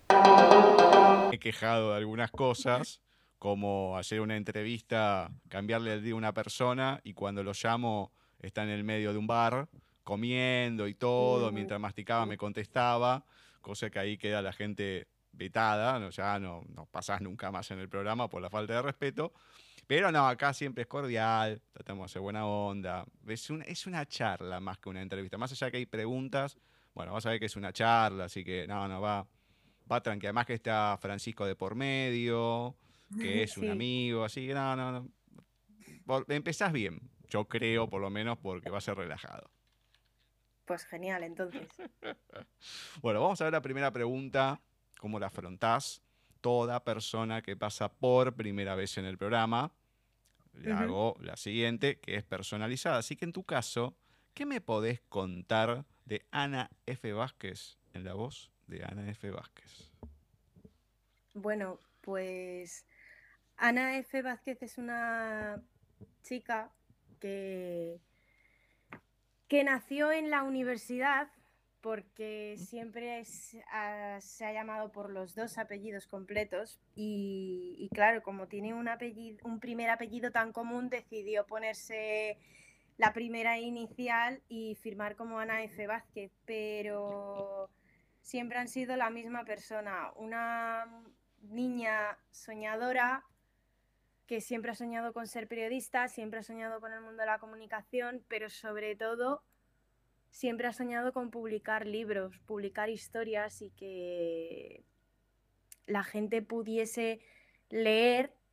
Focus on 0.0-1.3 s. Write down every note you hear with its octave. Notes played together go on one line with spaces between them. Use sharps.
G3
G3
F3
G#3
F3
G3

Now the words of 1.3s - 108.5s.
he quejado de algunas cosas, como hacer una entrevista, cambiarle el día a una persona y cuando lo llamo está en el medio de un bar comiendo y todo, mientras masticaba me contestaba, cosa que ahí queda la gente vetada, ¿no? ya no, no pasás nunca más en el programa por la falta de respeto. Pero no, acá siempre es cordial, tratamos de hacer buena onda. Es, es una charla más que una entrevista. Más allá que hay preguntas, bueno, vas a ver que es una charla, así que no, no, va, va tranqui. Además que está Francisco de por medio, que es un amigo, así que no, no, no. empezás bien, yo creo por lo menos porque va a ser relajado. Pues genial, entonces. bueno, vamos a ver la primera pregunta cómo la afrontás. Toda persona que pasa por primera vez en el programa, le hago la siguiente, que es personalizada. Así que en tu caso, ¿qué me podés contar de Ana F. Vázquez en la voz de Ana F. Vázquez? Bueno, pues Ana F. Vázquez es una chica que, que nació en la universidad porque siempre se ha llamado por los dos apellidos completos y, claro, como tiene un, apellido, un primer apellido tan común, decidió ponerse la primera inicial y firmar como Ana F. Vázquez, pero siempre han sido la misma persona, una niña soñadora que siempre ha soñado con ser periodista, siempre ha soñado con el mundo de la comunicación, pero sobre todo siempre ha soñado con publicar libros, publicar historias y que la gente pudiese leer